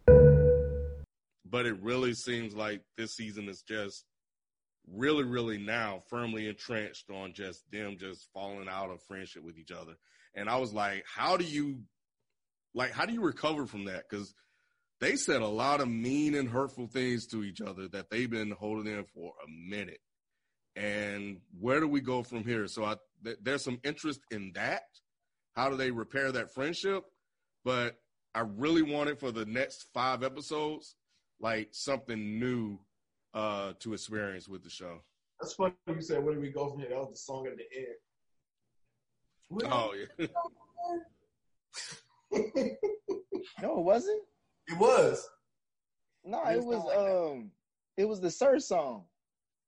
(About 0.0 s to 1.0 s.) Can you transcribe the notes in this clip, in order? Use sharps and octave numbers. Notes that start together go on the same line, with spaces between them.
D2 D3 B4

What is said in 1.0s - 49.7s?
but it really seems like this season is just really, really now firmly entrenched on just them just falling out of friendship with each other. And I was like, how do you, like, how do you recover from that? Because they said a lot of mean and hurtful things to each other that they've been holding in for a minute. And where do we go from here? So I, th- there's some interest in that. How do they repair that friendship? But I really wanted for the next five episodes like something new uh to experience with the show. That's funny you said, where do we go from here? That was the song at the end. Where- Oh yeah. No, it wasn't. It was. No, It it was sound like that. um, it was the Sir song.